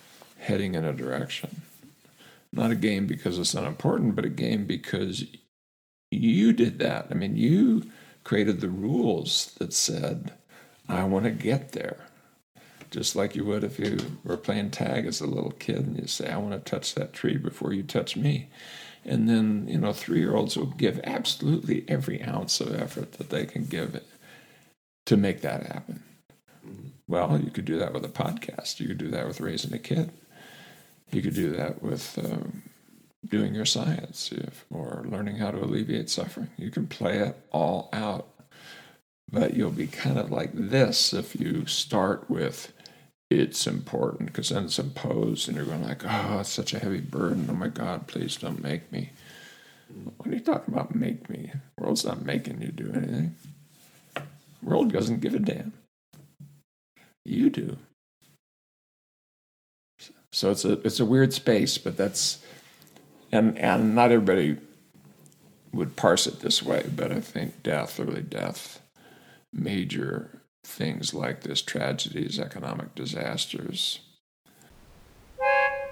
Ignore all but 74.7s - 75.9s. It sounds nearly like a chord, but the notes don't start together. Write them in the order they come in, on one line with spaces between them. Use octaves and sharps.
C5 G#5 C#5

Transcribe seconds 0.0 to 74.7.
heading in a direction. Not a game because it's unimportant, but a game because you did that. I mean, you created the rules that said, I want to get there just like you would if you were playing tag as a little kid and you say, I want to touch that tree before you touch me. And then, you know, three year olds will give absolutely every ounce of effort that they can give it to make that happen. Well, you could do that with a podcast. You could do that with raising a kid. You could do that with um, doing your science if, or learning how to alleviate suffering. You can play it all out. But you'll be kind of like this if you start with it's important because then it's imposed and you're going like, oh, it's such a heavy burden. Oh my God, please don't make me. What are you talking about make me? The world's not making you do anything. The world doesn't give a damn. You do. So it's a it's a weird space, but that's and and not everybody would parse it this way, but I think death, early death, major things like this tragedies, economic disasters,